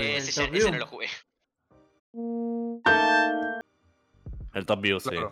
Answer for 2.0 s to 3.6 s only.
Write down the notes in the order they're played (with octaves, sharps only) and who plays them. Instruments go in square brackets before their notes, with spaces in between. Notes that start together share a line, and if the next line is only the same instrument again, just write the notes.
[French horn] A#3
[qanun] A3 A#3 [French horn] D#4 [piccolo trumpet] A5 [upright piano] G6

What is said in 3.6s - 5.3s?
El Top View, sí, Claro.